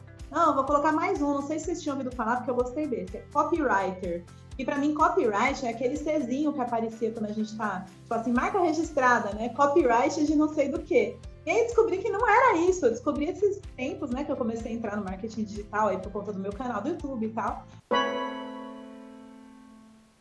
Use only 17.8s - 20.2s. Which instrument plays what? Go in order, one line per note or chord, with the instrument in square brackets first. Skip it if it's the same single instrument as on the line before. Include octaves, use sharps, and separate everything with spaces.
[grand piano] A3 C4 A4 [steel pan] B4 C#5 B5